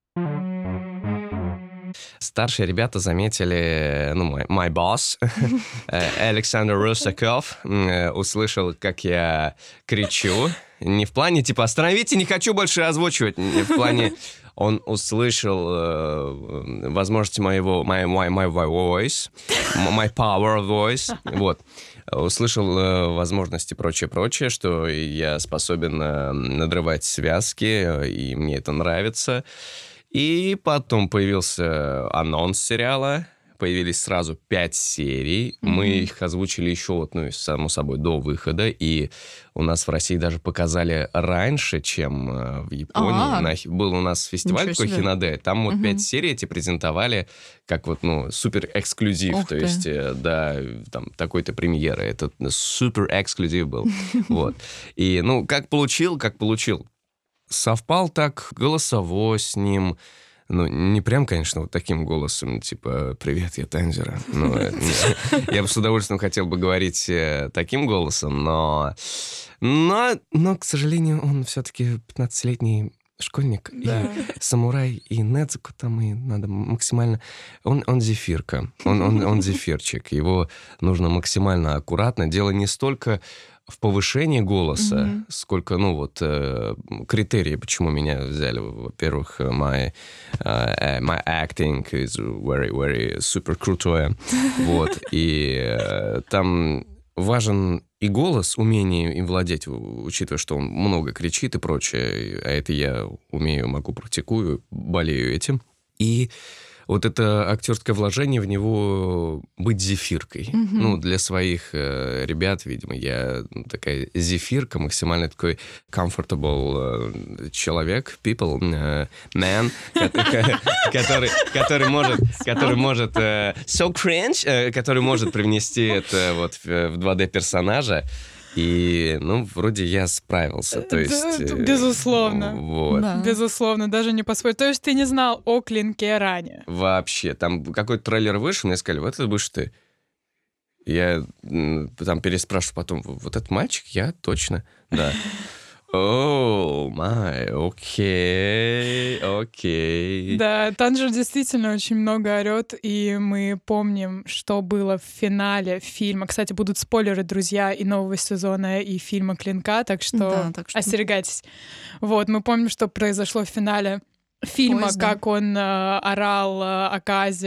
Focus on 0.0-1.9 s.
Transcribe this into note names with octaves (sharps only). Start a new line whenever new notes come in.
F3
D3 F#3
F#2
G#2 G#3
F#2
F2 F#3